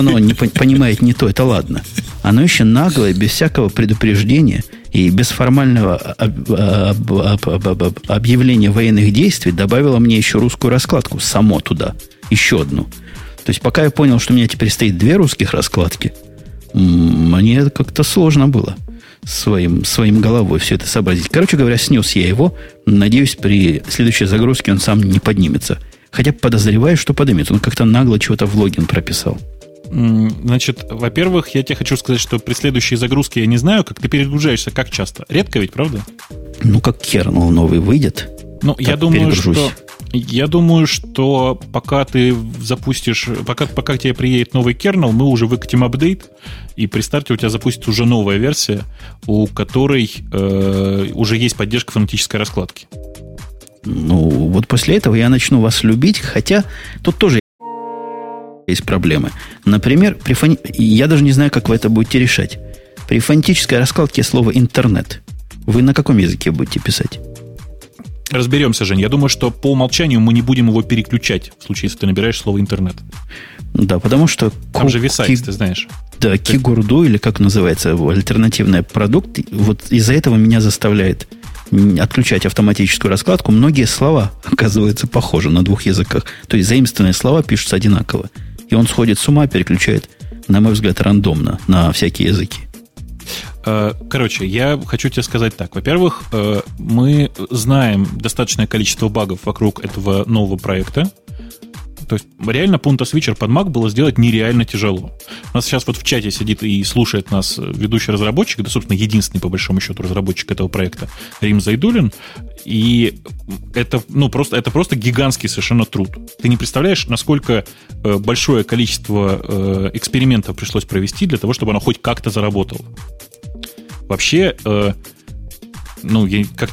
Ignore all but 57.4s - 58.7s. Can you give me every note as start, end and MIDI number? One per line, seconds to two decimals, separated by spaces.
57.62 58.62 50
57.62 58.62 58
57.62 58.36 82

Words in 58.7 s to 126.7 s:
есть проблемы. Например, при фон... я даже не знаю, как вы это будете решать. При фонетической раскладке слова «интернет» вы на каком языке будете писать? Разберемся, Жень. Я думаю, что по умолчанию мы не будем его переключать, в случае, если ты набираешь слово «интернет». Да, потому что... Там же висайс, ты знаешь. Да, кигурду, или как называется, альтернативный продукт, вот из-за этого меня заставляет отключать автоматическую раскладку. Многие слова, оказывается, похожи на двух языках. То есть заимствованные слова пишутся одинаково. И он сходит с ума, переключает, на мой взгляд, рандомно на всякие языки. Э, короче, я хочу тебе сказать так. Во-первых, э, мы знаем достаточное количество багов вокруг этого нового проекта. То есть реально Punta Switcher под Mac было сделать нереально тяжело. У нас сейчас вот в чате сидит и слушает нас ведущий разработчик, да, собственно, единственный, по большому счету, разработчик этого проекта, Рим Зайдулин. И это, ну, просто, это просто гигантский совершенно труд. Ты не представляешь, насколько э, большое количество экспериментов пришлось провести для того, чтобы оно хоть как-то заработало. Вообще, э, ну, я, как